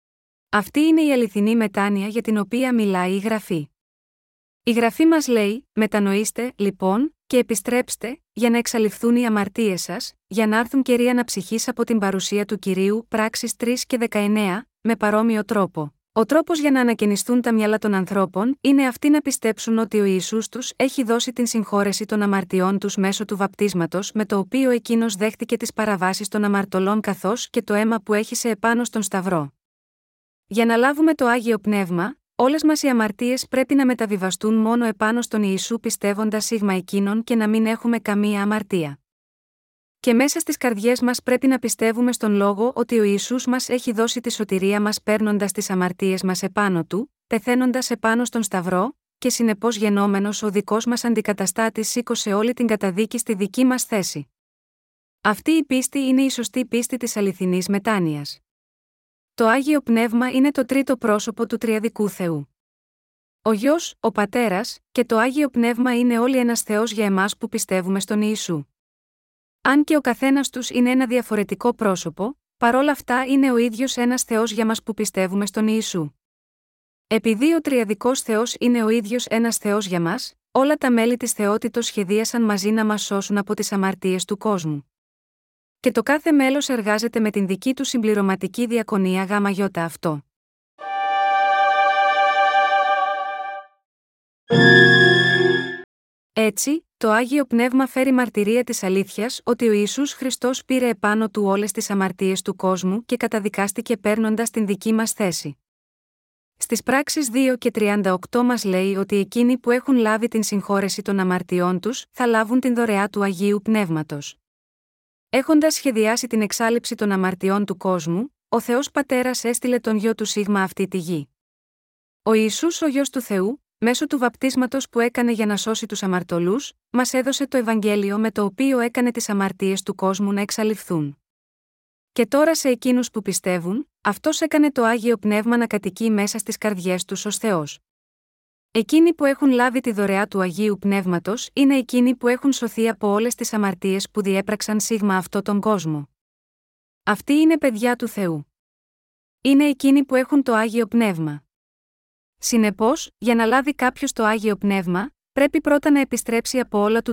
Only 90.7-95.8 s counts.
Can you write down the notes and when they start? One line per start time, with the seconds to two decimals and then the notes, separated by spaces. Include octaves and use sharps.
90.85 D5 G5
94.50 C3 F3 A#3 F4 F#4 G#6 A6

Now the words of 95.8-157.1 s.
Έτσι, το Άγιο Πνεύμα φέρει μαρτυρία της αλήθειας ότι ο Ισού Χριστός πήρε επάνω του όλες τις αμαρτίες του κόσμου και καταδικάστηκε παίρνοντας την δική μας θέση. Στις πράξεις 2 και 38 μας λέει ότι εκείνοι που έχουν λάβει την συγχώρεση των αμαρτιών τους θα λάβουν την δωρεά του Αγίου Πνεύματος. Έχοντας σχεδιάσει την εξάλληψη των αμαρτιών του κόσμου, ο Θεός Πατέρας έστειλε τον γιο του Σίγμα αυτή τη γη. Ο Ιησούς ο γιος του Θεού, μέσω του βαπτίσματος που έκανε για να σώσει τους αμαρτωλούς, μας έδωσε το Ευαγγέλιο με το οποίο έκανε τις αμαρτίες του κόσμου να εξαλειφθούν. Και τώρα σε εκείνους που πιστεύουν, αυτός έκανε το άγιο πνεύμα να κατοικεί μέσα στις καρδιές τους ως Θεός. Εκείνοι που έχουν λάβει τη δωρεά του Αγίου Πνεύματος είναι εκείνοι που έχουν σωθεί από όλες τις αμαρτίες που διέπραξαν σίγμα αυτό τον κόσμο. Αυτοί είναι παιδιά του Θεού. Είναι εκείνοι που έχουν το Άγιο Πνεύμα. Συνεπώς, για να λάβει κάποιος το Άγιο Πνεύμα, πρέπει πρώτα να επιστρέψει από όλα του